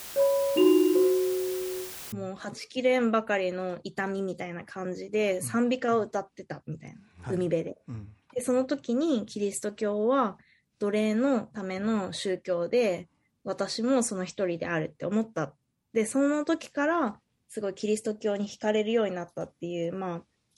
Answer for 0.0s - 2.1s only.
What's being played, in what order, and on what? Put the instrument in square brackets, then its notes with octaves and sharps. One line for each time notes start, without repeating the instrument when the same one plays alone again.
[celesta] C#5 B5
D#4 F4 F#4 F7
F#4 C5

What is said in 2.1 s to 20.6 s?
もうはちきれんばかりの痛みみたいな感じで賛美歌を歌ってたみたいな、はい。海辺で。うん。で、その時にキリスト教は奴隷のための宗教で、私もその一人であるって思った。で、その時から、すごいキリスト教に惹かれるようになったっていう、まあ、